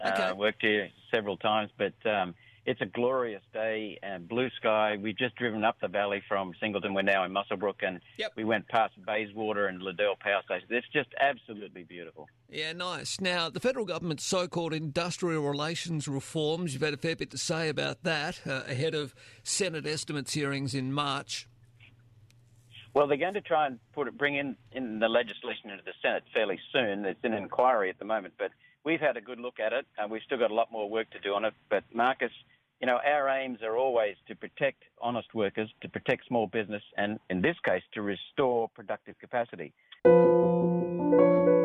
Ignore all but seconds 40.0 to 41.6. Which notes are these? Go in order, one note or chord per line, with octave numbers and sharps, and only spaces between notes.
F3 B4
F3
F3
F3
F3
D4
B4
F3 C#5
D4
B4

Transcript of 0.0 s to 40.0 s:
Uh, okay. Uh, worked here several times, but um, it's a glorious day and blue sky. We've just driven up the valley from Singleton. We're now in Muswellbrook, and yep. we went past Bayswater and Liddell Power Station. It's just absolutely beautiful. Yeah, nice. Now, the federal government's so-called industrial relations reforms, you've had a fair bit to say about that uh, ahead of Senate estimates hearings in March. Well, they're going to try and put it, bring in, in the legislation into the Senate fairly soon. It's an inquiry at the moment, but we've had a good look at it, and we've still got a lot more work to do on it. But Marcus, you know, our aims are always to protect honest workers, to protect small business, and in this case, to restore productive capacity.